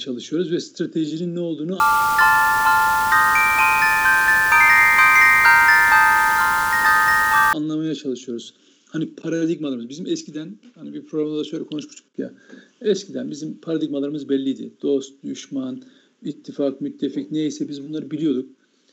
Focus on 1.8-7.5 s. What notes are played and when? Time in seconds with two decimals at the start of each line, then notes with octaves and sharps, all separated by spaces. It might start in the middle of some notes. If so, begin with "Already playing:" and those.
Already playing: A5 D6 F6
2.19 A5 C6 F6 A6
2.65 A5 C6 F6
3.12 C6 D#6 G6 A#6
3.35 D7
3.58 A5 C6 F6 D#7
3.82 A6
4.05 C6 G6
4.28 A6
4.52 A#5 D#6 G6 D7
4.60 C7
4.70 A#6
4.78 C7
4.98 C6 D#6 G6 D7
5.15 C7
5.21 A#6
5.45 A#5 F6 G6
5.68 A6
5.92 A5 D#6 G6
6.38 C6 F6
6.73 A#6
6.84 A5 D#6 G6 A6
7.08 A#6
7.31 A5 D6 G6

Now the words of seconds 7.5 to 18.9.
anlamaya çalışıyoruz. Hani paradigmalarımız. Bizim eskiden hani bir programda da şöyle konuşmuştuk ya. Eskiden bizim paradigmalarımız belliydi. Dost, düşman, ittifak, müttefik neyse biz bunları biliyorduk.